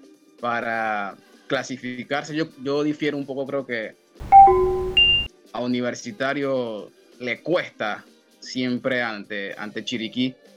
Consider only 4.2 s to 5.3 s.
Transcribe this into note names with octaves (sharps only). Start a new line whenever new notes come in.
G5
F#4
F7